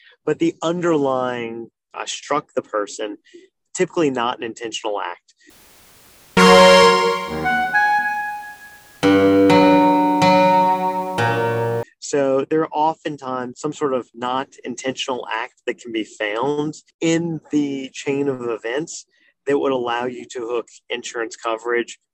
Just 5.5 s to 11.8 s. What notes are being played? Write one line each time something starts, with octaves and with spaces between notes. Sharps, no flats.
F#3 A#4 C#5 C6
D#2
F#5
G#5
G2
F#3
F#3
A#2